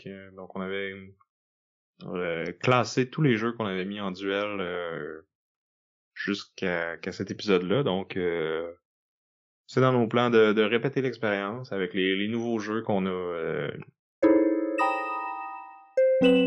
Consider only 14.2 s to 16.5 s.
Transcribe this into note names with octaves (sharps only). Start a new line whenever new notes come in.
D#4 E4 G#4 A4 C5 C#5
G5 A#5 B5 D#6 A#6 E7
C5
F#3 C4 B4 E7 F#7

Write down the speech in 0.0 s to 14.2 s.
Euh, donc on avait classé tous les jeux qu'on avait mis en duel jusqu'à cet épisode-là. Donc c'est dans nos plans de, de répéter l'expérience avec les, les, nouveaux jeux qu'on a